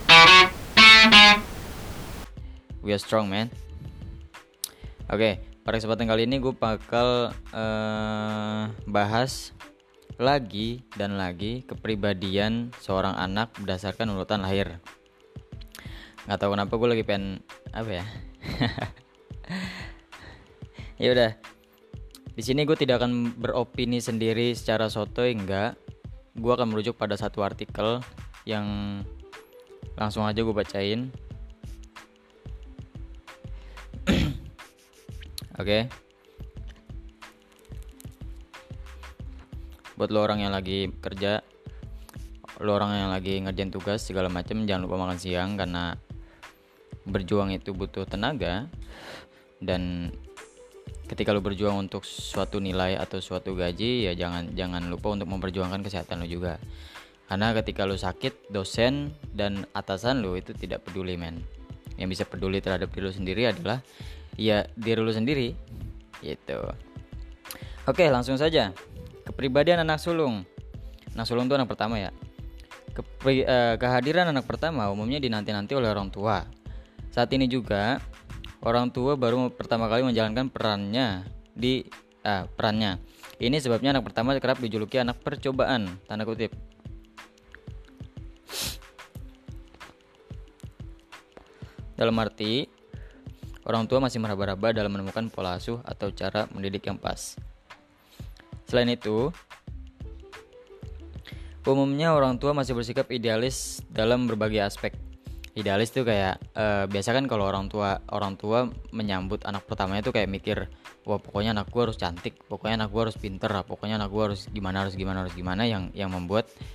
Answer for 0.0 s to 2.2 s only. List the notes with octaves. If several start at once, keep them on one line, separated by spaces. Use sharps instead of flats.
E3
F#3
A3
G#3